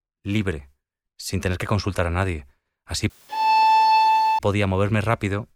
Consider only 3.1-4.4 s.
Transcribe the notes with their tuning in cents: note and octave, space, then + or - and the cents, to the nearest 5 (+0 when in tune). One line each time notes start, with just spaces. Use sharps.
A5 +0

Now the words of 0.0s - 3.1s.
libre, sin tener que consultar a nadie. Así